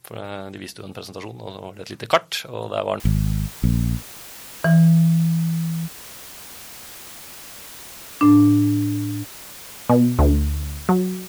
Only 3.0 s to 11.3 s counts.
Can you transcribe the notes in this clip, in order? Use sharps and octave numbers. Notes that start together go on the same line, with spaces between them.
G#1
A#1
E3
A2 D4
B2
D2
F#3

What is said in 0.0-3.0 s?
For de viste jo en presentasjon, og så var det et lite kart, og der var